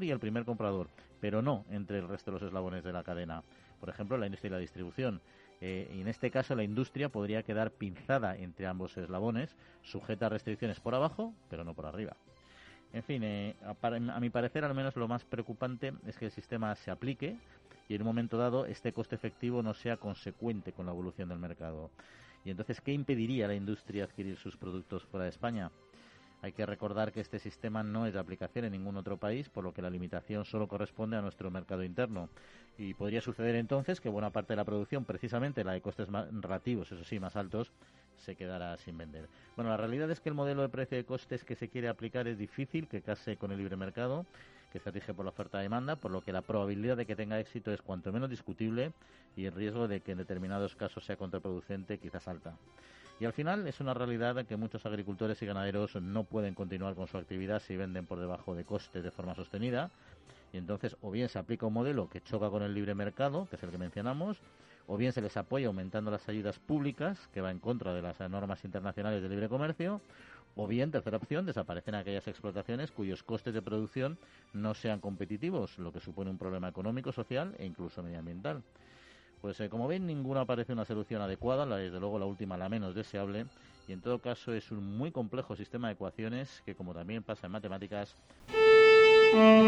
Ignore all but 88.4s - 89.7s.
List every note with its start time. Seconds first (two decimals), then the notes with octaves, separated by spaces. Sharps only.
88.53 A4
89.36 A3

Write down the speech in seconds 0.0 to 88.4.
y el primer comprador, pero no entre el resto de los eslabones de la cadena. Por ejemplo, la industria y la distribución. Eh, y en este caso, la industria podría quedar pinzada entre ambos eslabones, sujeta a restricciones por abajo, pero no por arriba. En fin, eh, a, mi parecer, al menos lo más preocupante es que el sistema se aplique y en un momento dado este coste efectivo no sea consecuente con la evolución del mercado. Y entonces, ¿qué impediría a la industria adquirir sus productos fuera de España? Hay que recordar que este sistema no es de aplicación en ningún otro país, por lo que la limitación solo corresponde a nuestro mercado interno. Y podría suceder entonces que buena parte de la producción, precisamente la de costes más relativos, eso sí, más altos, se quedará sin vender. Bueno, la realidad es que el modelo de precio de costes que se quiere aplicar es difícil, que case con el libre mercado, que se rige por la oferta-demanda, por lo que la probabilidad de que tenga éxito es cuanto menos discutible y el riesgo de que en determinados casos sea contraproducente quizás alta. Y al final es una realidad que muchos agricultores y ganaderos no pueden continuar con su actividad si venden por debajo de costes de forma sostenida. Y entonces o bien se aplica un modelo que choca con el libre mercado, que es el que mencionamos, o bien se les apoya aumentando las ayudas públicas, que va en contra de las normas internacionales de libre comercio, o bien, tercera opción, desaparecen aquellas explotaciones cuyos costes de producción no sean competitivos, lo que supone un problema económico, social e incluso medioambiental. Pues eh, como ven, ninguna parece una solución adecuada, la, desde luego la última la menos deseable, y en todo caso es un muy complejo sistema de ecuaciones que, como también pasa en matemáticas,